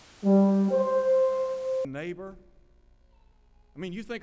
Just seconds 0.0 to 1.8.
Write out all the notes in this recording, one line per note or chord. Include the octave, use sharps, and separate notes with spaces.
G3
C5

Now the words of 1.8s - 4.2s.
neighbor. I mean, you think